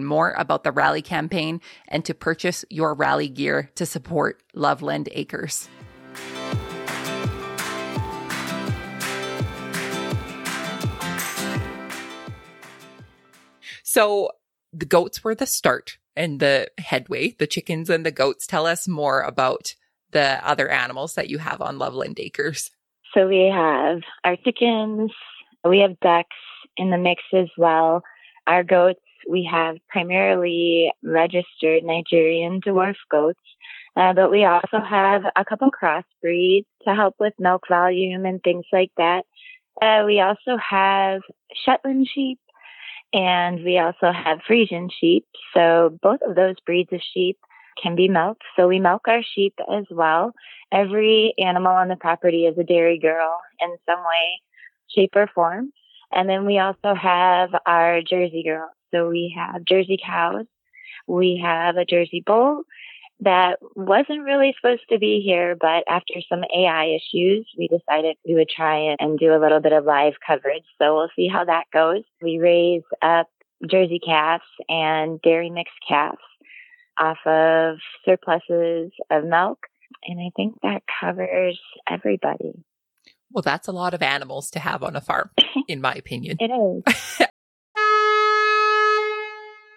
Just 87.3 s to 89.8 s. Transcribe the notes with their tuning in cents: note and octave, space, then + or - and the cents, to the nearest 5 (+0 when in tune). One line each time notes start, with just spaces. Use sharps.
G#4 +45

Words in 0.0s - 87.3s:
more about the rally campaign and to purchase your rally gear to support Loveland Acres. So the goats were the start and the headway. The chickens and the goats tell us more about the other animals that you have on Loveland Acres. So we have our chickens, we have ducks in the mix as well. Our goats, we have primarily registered Nigerian dwarf goats, uh, but we also have a couple crossbreeds to help with milk volume and things like that. Uh, we also have Shetland sheep and we also have Frisian sheep. So both of those breeds of sheep can be milked. So we milk our sheep as well. Every animal on the property is a dairy girl in some way, shape, or form. And then we also have our Jersey girls. So we have Jersey cows. We have a Jersey bull that wasn't really supposed to be here, but after some AI issues, we decided we would try and do a little bit of live coverage. So we'll see how that goes. We raise up Jersey calves and dairy mixed calves off of surpluses of milk. And I think that covers everybody. Well, that's a lot of animals to have on a farm, in my opinion. it is.